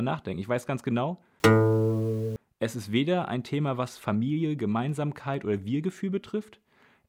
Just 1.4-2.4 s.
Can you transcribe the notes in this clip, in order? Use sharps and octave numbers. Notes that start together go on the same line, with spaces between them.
A2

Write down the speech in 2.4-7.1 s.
es ist weder ein Thema, was Familie, Gemeinsamkeit oder Wir-Gefühl betrifft.